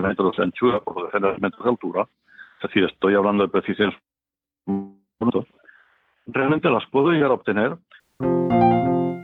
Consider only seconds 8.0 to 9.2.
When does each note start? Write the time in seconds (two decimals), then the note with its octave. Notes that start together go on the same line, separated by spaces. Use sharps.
8.20 C3 F3
8.50 A#2 F3 F5
8.61 G5
8.71 F5
8.81 C3 F3